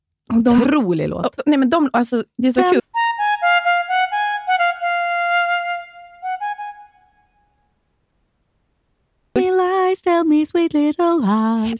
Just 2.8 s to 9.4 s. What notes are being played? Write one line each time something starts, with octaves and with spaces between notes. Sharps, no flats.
A#5
G#5
F5
F5
F#5
G#5
F#5
F5
F5
F#5
G#5
G#5